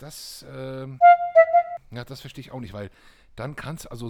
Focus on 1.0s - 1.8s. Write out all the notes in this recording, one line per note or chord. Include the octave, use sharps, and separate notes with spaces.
F5
E5
F5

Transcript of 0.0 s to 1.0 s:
das, äh,